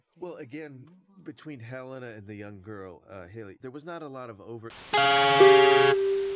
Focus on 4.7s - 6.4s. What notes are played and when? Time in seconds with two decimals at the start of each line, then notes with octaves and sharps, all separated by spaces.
4.94 G#4 F5
5.40 G4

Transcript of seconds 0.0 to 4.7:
Well, again, between Helena and the young girl, uh, Hailey, there was not a lot of over,